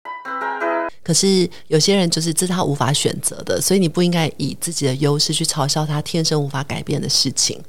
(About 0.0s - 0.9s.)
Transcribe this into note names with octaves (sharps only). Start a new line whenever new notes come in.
B5
C4 B4
G#3 A#4 C5 G5
E4 G#4 B4 D#5